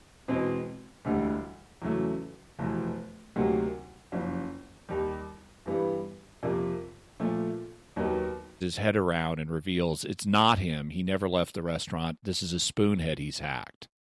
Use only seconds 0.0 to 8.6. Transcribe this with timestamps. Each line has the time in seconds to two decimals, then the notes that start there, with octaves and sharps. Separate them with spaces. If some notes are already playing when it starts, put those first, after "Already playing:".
0.28 E2 B2 G#3 C4
1.05 E1 D2 D3 G3
1.82 E2 C#3 F#3 A3
2.59 F1 E2 B2
3.36 D2 C3 D#3 F#3 A#3
4.12 F#1 F2 C#3
4.89 D#2 D#3 G3
5.66 G2 E3 G3 B3
6.43 F2 C3 F3 A#3
7.20 A#2 F3 A3
7.96 D#2 D#3 F#3 B3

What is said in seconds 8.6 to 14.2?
his head around and reveals it's not him. He never left the restaurant. This is a spoonhead he's hacked.